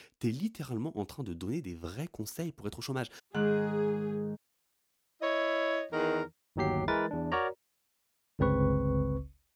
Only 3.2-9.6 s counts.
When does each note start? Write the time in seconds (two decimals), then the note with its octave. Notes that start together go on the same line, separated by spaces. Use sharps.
3.34 G#2 D#3 G#4 F#6
5.21 E4 C#5 D#5
5.92 E2 D#3 A#4
6.56 G1 D#2 F#3 G4 C7
6.88 E3 G#3 A#4 B4 A6
7.11 E2 D4
7.32 F#4 A#4 C#5 D5 A#5
8.39 G1 C#2 C#3 C4 B4 C#6